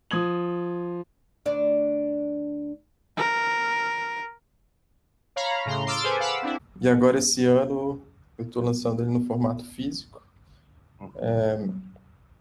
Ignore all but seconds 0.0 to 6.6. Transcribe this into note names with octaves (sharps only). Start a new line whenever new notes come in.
F3 D#6 G#6 F#7
D2 D4 D5
A#4
C#5 F5 A#5 B5
A2 C#3 A#5 C6
C6 D6 E6 F6 A6 D7
G#4 A4 B4 C5 G#5
F5 F#5 B5 D6 E6
C4 D4 E4